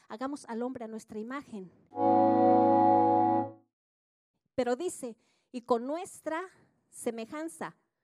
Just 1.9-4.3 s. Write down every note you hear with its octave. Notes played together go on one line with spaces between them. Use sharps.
A2 B3 C#4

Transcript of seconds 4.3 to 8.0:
Pero dice, y con nuestra semejanza.